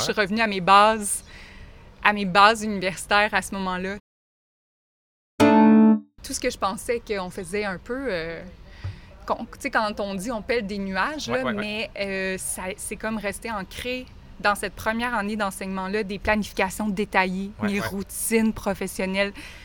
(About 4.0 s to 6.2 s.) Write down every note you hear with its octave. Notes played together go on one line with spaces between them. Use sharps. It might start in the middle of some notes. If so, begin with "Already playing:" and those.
A3 D4 D#4